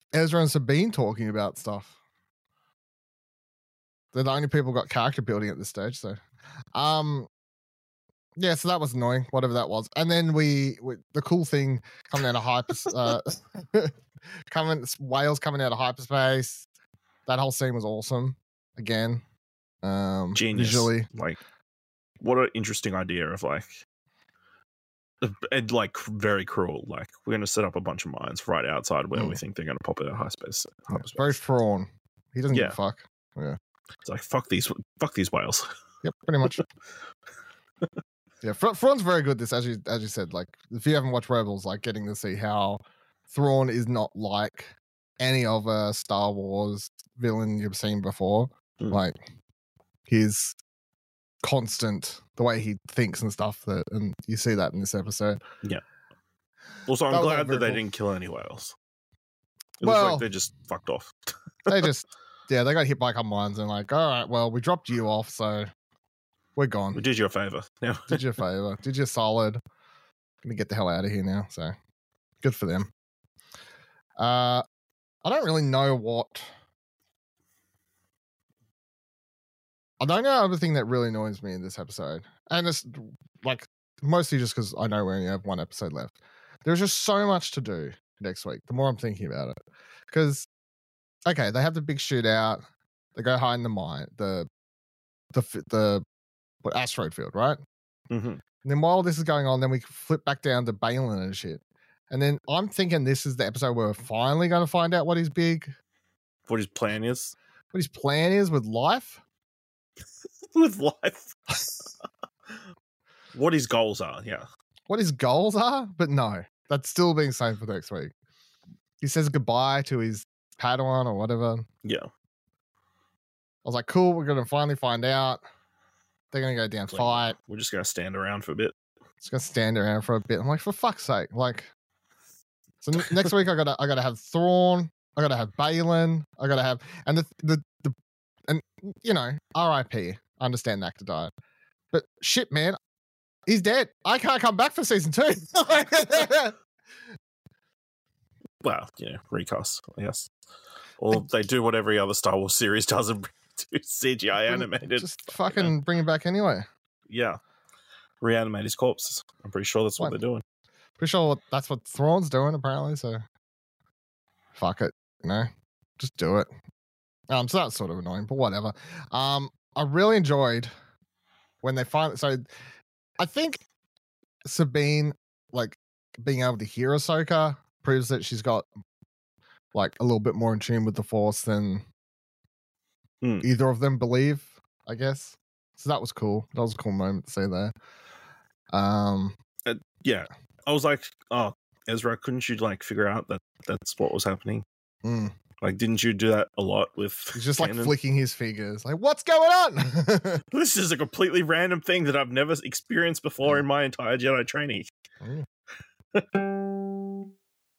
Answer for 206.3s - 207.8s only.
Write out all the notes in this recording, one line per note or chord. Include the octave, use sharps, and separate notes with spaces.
G3